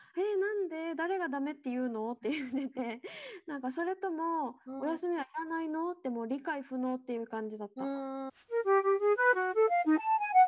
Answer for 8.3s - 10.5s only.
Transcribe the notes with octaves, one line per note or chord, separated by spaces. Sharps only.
A#4
G4
G4
G#4
B4
F#4
A4
F5
D#4
A5
G#5
F#5